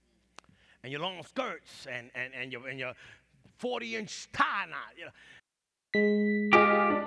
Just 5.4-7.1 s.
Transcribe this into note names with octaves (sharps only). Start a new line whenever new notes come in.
G#3 B6
F4 G4 G#4 D#5
D4